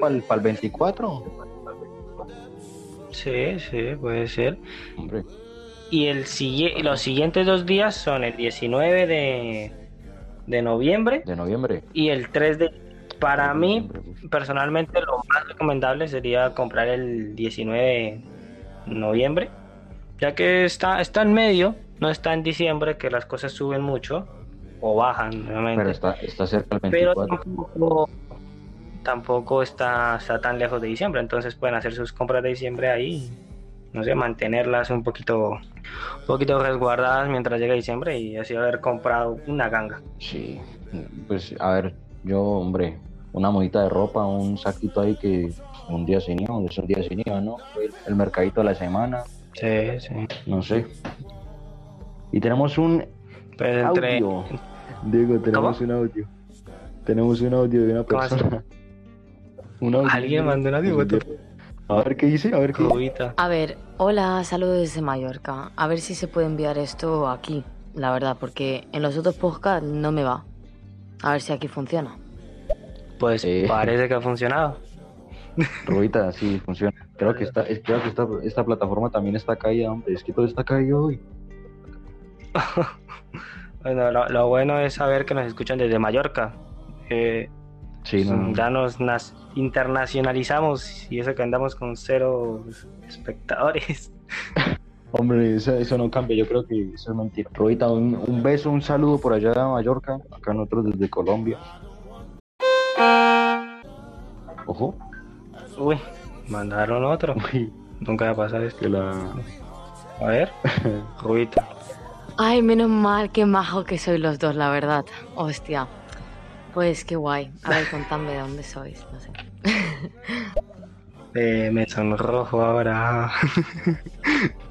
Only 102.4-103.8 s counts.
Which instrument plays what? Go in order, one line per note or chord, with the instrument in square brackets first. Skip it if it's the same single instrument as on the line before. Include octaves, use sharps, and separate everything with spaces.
[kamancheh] C5
A#3 G5